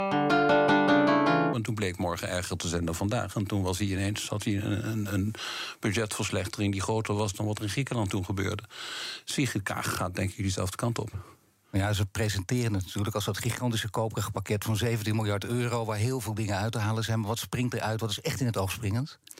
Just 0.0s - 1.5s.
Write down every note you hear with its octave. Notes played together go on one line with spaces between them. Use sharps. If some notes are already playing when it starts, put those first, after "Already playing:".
Already playing: G3
D3
D3 F4
G3 D4
G3 D4
C#3 D4
A3 E4
E3 F4